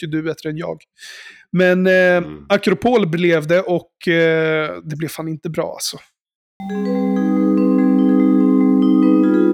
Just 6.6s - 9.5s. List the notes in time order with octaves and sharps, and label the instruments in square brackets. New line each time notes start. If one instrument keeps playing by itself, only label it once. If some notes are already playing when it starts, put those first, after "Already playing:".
Already playing: [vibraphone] G3
G#4
C4
B4
G3
D#4 G#4
G3
C4 B4
G3 G#4
D#4
G#4
G3
C4
G3
D#4
B3 B4
F4 G#4
G#4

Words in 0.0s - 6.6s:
ju du bättre än jag. Men eh, Mm. Akropol blev det och eh, det blev fan inte bra alltså.